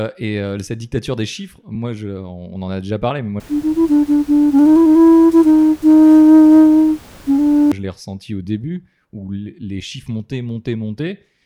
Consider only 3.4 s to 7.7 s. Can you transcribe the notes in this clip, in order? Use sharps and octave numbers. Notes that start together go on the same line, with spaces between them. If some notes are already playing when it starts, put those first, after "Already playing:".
D4
D#4
E4
D4
D4
D4
C#4
D4
D#4
E4
D#4
E4
E4
D#4
D#4
C#4
D4